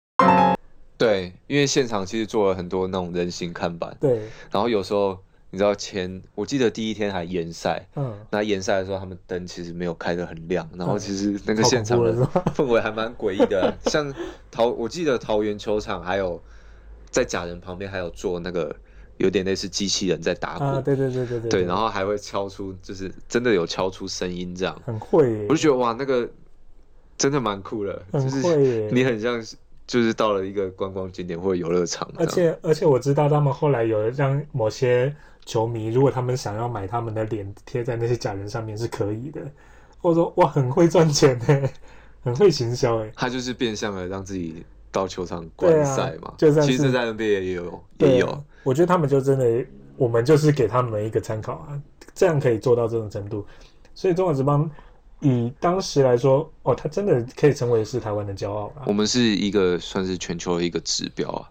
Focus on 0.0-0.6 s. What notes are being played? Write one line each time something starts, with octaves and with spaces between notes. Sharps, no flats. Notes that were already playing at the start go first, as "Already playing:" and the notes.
F#2 C#3 F#3 C4 C6
A5
G#5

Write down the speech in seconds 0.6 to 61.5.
对，因为现场其实做了很多那种人形看板。对，然后有时候。你知道前我记得第一天还延赛，嗯，那延赛的时候他们灯其实没有开的很亮，然后其实那个现场的氛围还蛮诡异的，像桃我记得桃园球场还有在假人旁边还有做那个有点类似机器人在打鼓，对对对对对，对，然后还会敲出就是真的有敲出声音这样，很会，我就觉得哇那个真的蛮酷的，就是你很像是。就是到了一个观光景点或者游乐场，而且而且我知道他们后来有让某些球迷，如果他们想要买他们的脸贴在那些假人上面是可以的。我说哇，很会赚钱呢，很会行销哎。他就是变相的让自己到球场观赛嘛，就其实在那边也有也有。我觉得他们就真的，我们就是给他们一个参考啊，这样可以做到这种程度。所以中国职棒。以当时来说，哦，他真的可以成为是台湾的骄傲我们是一个算是全球的一个指标啊。